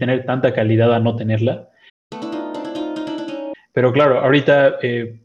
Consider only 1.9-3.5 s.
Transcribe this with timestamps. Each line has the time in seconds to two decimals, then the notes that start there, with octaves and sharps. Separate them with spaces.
2.12 A3 B3
2.22 D4 E4
2.32 D#4 F4
2.54 C4 D4
2.64 D4 E4
2.75 D#4 F4
2.96 D#4 F4
3.07 D4 E4
3.18 D4 E4
3.28 C#4 D#4